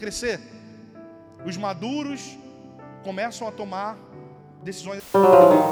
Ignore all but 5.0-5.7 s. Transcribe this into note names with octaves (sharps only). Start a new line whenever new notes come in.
G3
F#3
F3
E3
D#3